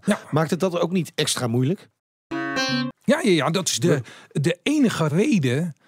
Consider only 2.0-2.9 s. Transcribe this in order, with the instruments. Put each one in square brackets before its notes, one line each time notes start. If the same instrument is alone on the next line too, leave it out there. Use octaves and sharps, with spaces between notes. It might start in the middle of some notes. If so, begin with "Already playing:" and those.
[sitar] C#3 [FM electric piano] E4 F#6
[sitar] C4
[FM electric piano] C#3 B3